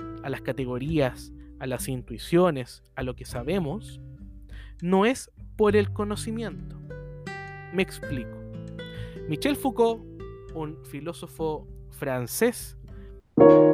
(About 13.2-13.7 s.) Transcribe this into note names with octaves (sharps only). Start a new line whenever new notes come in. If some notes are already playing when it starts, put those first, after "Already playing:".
D#3 A#3 F4 A#4 C#5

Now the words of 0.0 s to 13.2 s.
a las categorías, a las intuiciones, a lo que sabemos, no es por el conocimiento. Me explico. Michel Foucault, un filósofo francés,